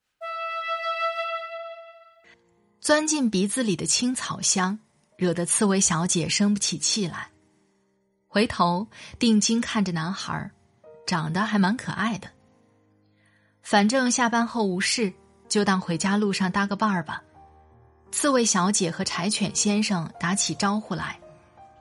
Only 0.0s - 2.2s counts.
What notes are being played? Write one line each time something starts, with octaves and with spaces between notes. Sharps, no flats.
E5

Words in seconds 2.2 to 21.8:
钻进鼻子里的青草香。惹得刺猬小姐生不起气来，回头定睛看着男孩，长得还蛮可爱的。反正下班后无事，就当回家路上搭个伴儿吧。刺猬小姐和柴犬先生打起招呼来，